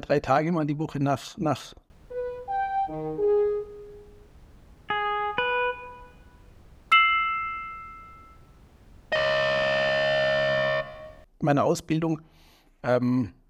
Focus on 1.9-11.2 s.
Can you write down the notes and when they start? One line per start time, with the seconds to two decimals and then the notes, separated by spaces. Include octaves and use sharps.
2.11 B4
2.49 G5
2.88 D#3
3.18 G#4
4.90 G#4
5.38 B4
6.92 E6 C7 E7 F#7
9.12 C#5 D#5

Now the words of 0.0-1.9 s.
drei Tage mal die Woche nach, nach